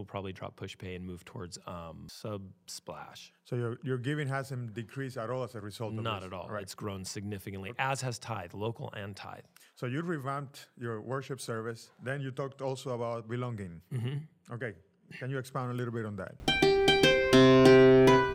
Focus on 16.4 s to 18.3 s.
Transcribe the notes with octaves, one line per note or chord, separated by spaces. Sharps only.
G5
G4
G5
C5
C3
G4
B4